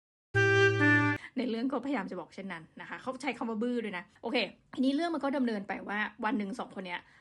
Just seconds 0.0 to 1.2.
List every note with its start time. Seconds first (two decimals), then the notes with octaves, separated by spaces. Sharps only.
0.34 A2 G4
0.79 D4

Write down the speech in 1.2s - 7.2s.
ในเรื่องเขาพยายามจะบอกเช่นนั้นนะคะ เขาใช้คำว่าบื้อด้วยนะ โอเคทีนี้เรื่องมันก็ดำเนินไปว่าวันหนึ่งสองคนเนี้ย